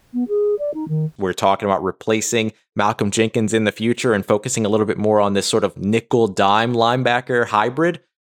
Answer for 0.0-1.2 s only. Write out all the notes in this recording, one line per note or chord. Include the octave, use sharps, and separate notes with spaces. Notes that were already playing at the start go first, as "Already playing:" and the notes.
B3
G#4
D5
D#4
D#3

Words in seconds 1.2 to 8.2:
We're talking about replacing Malcolm Jenkins in the future and focusing a little bit more on this sort of nickel dime linebacker hybrid.